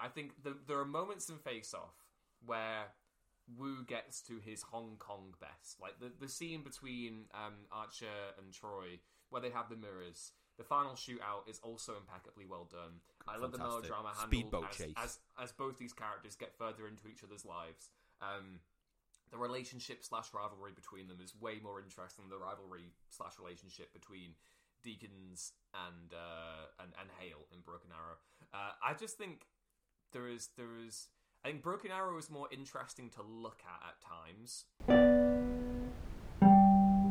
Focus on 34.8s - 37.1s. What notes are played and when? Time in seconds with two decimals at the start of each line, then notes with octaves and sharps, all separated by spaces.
34.88 B3 D5
36.42 G3